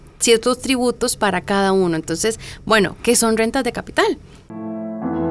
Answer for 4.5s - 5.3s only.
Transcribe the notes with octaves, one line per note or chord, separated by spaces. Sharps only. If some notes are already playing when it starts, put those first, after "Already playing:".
Already playing: A2 F3 A3 E4
F2 E3 B3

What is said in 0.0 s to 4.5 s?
ciertos tributos para cada uno. Entonces, bueno, ¿qué son rentas de capital?